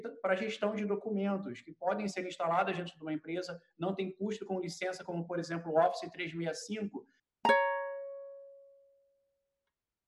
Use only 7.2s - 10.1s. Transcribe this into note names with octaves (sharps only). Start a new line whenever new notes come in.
C#5 A#5